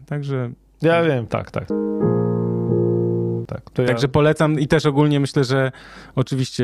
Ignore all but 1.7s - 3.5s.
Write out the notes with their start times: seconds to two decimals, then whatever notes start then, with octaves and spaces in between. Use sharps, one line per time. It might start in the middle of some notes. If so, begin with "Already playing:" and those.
Already playing: G#3 D#4 A#4
2.00 A#2 F3 A#3 G#4
2.68 A#2 F3 A#3 G#4